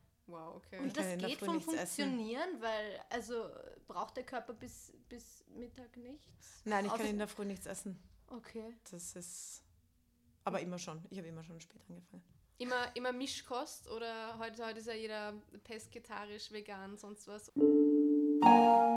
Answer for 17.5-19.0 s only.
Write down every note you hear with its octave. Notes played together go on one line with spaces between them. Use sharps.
C#4 D4 A4
A#3 G#5 A#5